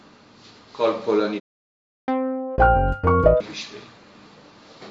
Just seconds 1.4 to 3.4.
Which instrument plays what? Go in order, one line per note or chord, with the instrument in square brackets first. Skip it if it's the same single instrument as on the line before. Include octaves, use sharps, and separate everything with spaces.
[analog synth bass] C4
[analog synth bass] A#1 [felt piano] C5 G5 F6
[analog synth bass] F#1
[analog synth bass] F2 [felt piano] A#4 C#6
[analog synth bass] A1 [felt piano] B4 D#5